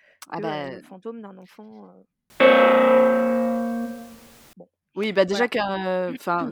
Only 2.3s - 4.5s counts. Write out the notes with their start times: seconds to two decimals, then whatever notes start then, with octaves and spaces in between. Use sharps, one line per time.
2.40 A#3 C5 C#5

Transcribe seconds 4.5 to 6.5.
Oui, bah, déjà voilà.